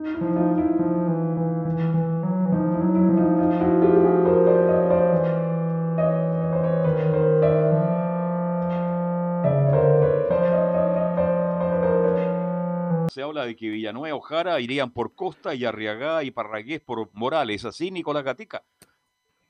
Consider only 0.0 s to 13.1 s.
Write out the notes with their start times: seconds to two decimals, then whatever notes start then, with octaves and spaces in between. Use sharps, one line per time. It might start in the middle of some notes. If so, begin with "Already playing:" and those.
Already playing: D#4
0.14 E4
0.21 F3
0.36 D#4 F4
0.58 E4
0.79 F3
1.08 E3
1.37 E3
1.65 E3
1.94 E3
2.23 F#3
2.45 E3
2.52 F3 D#4
2.74 E4
2.81 F#3
2.95 E4
3.09 F3
3.17 D#4 F4
3.39 D#4 F4
3.60 E4 F#4
3.82 F4 G4
3.95 G4
4.03 F#4 G#4
4.25 A#4 C5
4.47 C5 D5
4.68 C#5 D#5
4.90 C5 D5
5.12 E3
5.98 C#5 D#5
6.41 C#5
6.53 C5
6.64 B4 C#5
6.84 D#3 B4 C#5
7.14 A#4 C5
7.42 D5 E5
7.71 F3
9.44 C#3 D5 E5
9.67 C#5
9.73 D3 A#4 C5
10.02 B4 C#5
10.30 F3 C5 D5
10.53 C#5 D#5
10.74 C#5 D#5
10.96 C#5 D#5
11.17 C5 D5
11.61 C5
11.72 B4
11.82 A#4 C5
12.03 B4 C#5
12.90 E3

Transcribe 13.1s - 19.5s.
Se habla de que Villanueva Ojara irían por Costa y Arriagá y Parragués por Morales, ¿así Nicolás Gatica?